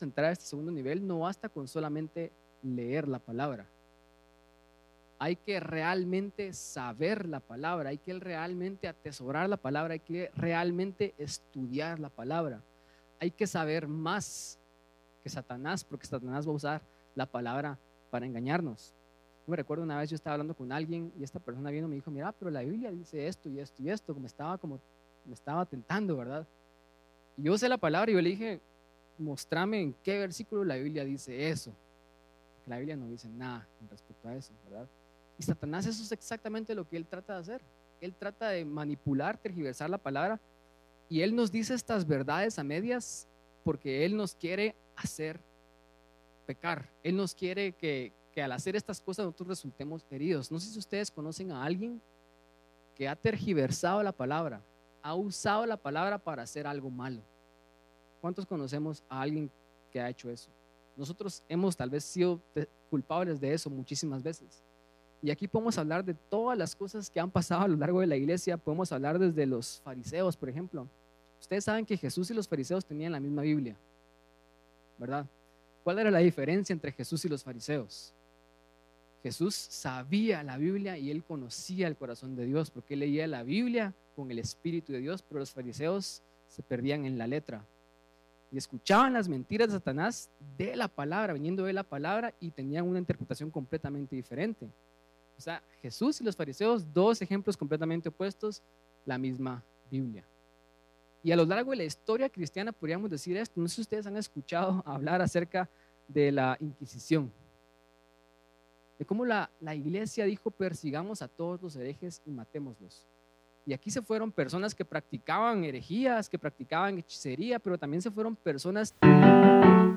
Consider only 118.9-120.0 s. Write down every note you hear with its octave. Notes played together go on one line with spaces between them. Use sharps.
D3 F#3
G3 B3
G3 B3
F#3 A3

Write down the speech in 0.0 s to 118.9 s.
entrar a este segundo nivel, no basta con solamente leer la palabra. Hay que realmente saber la palabra, hay que realmente atesorar la palabra, hay que realmente estudiar la palabra. Hay que saber más que Satanás, porque Satanás va a usar la palabra para engañarnos. Yo me recuerdo una vez yo estaba hablando con alguien y esta persona vino y me dijo, mira, pero la Biblia dice esto y esto y esto, como estaba como me estaba tentando, ¿verdad? Y yo sé la palabra y yo le dije, mostrame en qué versículo la Biblia dice eso. que la Biblia no dice nada con respecto a eso, ¿verdad? Y Satanás eso es exactamente lo que él trata de hacer. Él trata de manipular, tergiversar la palabra y él nos dice estas verdades a medias porque él nos quiere hacer pecar. Él nos quiere que, que al hacer estas cosas nosotros resultemos heridos. No sé si ustedes conocen a alguien que ha tergiversado la palabra, ha usado la palabra para hacer algo malo. ¿Cuántos conocemos a alguien que ha hecho eso? Nosotros hemos tal vez sido culpables de eso muchísimas veces. Y aquí podemos hablar de todas las cosas que han pasado a lo largo de la iglesia. Podemos hablar desde los fariseos, por ejemplo. Ustedes saben que Jesús y los fariseos tenían la misma Biblia, ¿verdad? ¿Cuál era la diferencia entre Jesús y los fariseos? Jesús sabía la Biblia y él conocía el corazón de Dios porque él leía la Biblia con el Espíritu de Dios, pero los fariseos se perdían en la letra y escuchaban las mentiras de Satanás de la palabra, viniendo de la palabra y tenían una interpretación completamente diferente. O sea, Jesús y los fariseos, dos ejemplos completamente opuestos, la misma Biblia. Y a lo largo de la historia cristiana podríamos decir esto. No sé si ustedes han escuchado hablar acerca de la Inquisición de cómo la, iglesia dijo persigamos a todos los herejes y matémoslos. Y aquí se fueron personas que practicaban herejías, que practicaban hechicería, pero también se fueron personas